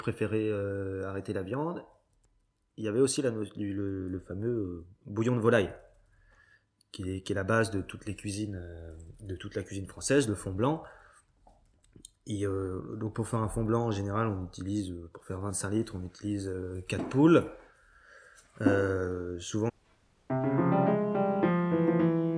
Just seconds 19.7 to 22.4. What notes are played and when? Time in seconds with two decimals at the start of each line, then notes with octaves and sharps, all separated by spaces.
20.30 C3
20.44 C#3
20.58 F3
20.72 G3
20.87 G#3
21.15 G3
21.43 F3
21.71 E3
21.88 F3
22.00 E3